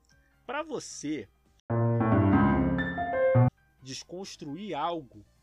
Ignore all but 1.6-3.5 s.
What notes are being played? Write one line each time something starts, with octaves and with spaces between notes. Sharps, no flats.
A#2
A2
G2
C#2
F2
A6
F5
C5
B2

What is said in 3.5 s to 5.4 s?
desconstruir algo,